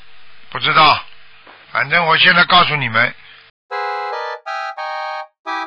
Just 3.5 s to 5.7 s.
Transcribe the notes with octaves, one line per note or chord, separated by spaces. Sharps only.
G#4 B4 C5 F#5 G#5 E6
A#4 B4 D5 D#5 G#5 A5
E5 G5 G#5 D#6 F6
D#5 G5 G#5 A#5 C#6
E4 G4 E5 G#5 D6 D#6